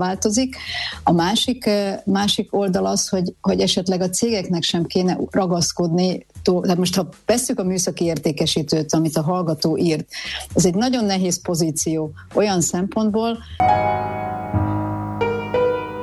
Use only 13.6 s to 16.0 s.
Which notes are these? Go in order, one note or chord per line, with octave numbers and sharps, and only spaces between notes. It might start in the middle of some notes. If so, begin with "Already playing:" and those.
Already playing: G#1 F#2 D#3 D#5 F#5
G#5
G#1 G#2 D#3
A#4
B4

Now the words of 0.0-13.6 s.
változik. A másik, másik oldal az, hogy, hogy esetleg a cégeknek sem kéne ragaszkodni tehát most ha veszük a műszaki értékesítőt, amit a hallgató írt, ez egy nagyon nehéz pozíció olyan szempontból,